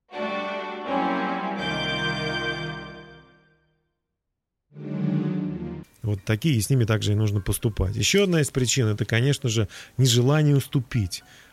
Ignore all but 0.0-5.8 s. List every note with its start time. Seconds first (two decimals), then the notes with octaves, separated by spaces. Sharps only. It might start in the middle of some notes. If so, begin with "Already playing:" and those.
0.12 G3 A3 D4 F#4
0.84 F#3 G3 A#3 C4 C#4 E4
1.56 C2 D#3 F4 D6 G6
4.69 D3 D#3 F#3 G#3 D4
5.39 D#2 F3 A#3